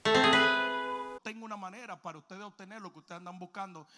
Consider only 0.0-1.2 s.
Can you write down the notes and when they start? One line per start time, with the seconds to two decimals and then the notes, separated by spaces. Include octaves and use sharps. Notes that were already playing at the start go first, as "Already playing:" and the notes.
0.05 A3
0.14 C4
0.24 G#4
0.33 B4